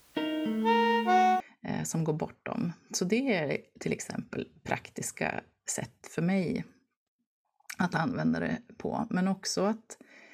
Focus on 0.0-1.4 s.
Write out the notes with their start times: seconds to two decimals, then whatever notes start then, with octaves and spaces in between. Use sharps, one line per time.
0.17 D#4 E4 A#4
0.46 A3
0.64 A#4
1.08 F#4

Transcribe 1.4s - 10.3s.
eh, som går bortom. Så det är till exempel praktiska sätt för mig att använda det på. Men också att